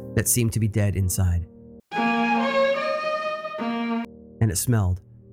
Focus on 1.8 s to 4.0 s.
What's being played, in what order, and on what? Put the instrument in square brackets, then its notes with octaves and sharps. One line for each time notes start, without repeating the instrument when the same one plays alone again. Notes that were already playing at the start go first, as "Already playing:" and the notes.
[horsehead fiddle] A#3 G#5
C#5
D#5
A#3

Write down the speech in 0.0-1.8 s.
that seem to be dead inside,